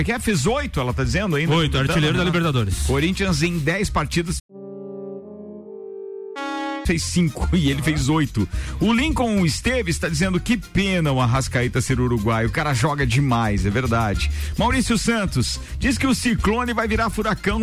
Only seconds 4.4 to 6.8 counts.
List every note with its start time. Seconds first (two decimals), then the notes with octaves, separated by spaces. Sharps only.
4.51 C#3 G3
5.20 F2 G#3
5.63 G4 A4
6.36 C#4 D#4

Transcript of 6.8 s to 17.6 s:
fez 5 e ele fez 8. O Lincoln Esteves está dizendo que pena o Arrascaeta ser uruguaio. O cara joga demais, é verdade. Maurício Santos diz que o ciclone vai virar furacão